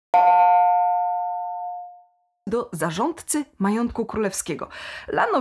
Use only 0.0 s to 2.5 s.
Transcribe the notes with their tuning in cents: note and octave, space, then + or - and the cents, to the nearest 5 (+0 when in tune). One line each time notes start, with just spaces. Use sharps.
F5 +30 A5 +30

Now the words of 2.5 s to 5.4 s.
do zarządcy majątku królewskiego. Lano